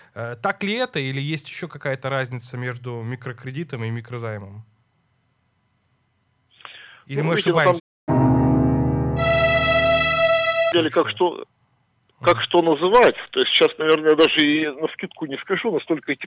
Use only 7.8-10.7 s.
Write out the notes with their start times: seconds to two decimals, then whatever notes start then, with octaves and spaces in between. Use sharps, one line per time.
8.08 D#1 C3 D#4
9.15 E5